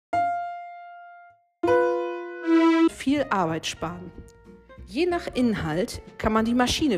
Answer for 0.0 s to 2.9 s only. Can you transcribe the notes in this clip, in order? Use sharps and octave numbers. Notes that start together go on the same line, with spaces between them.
F5
F4 B4
E4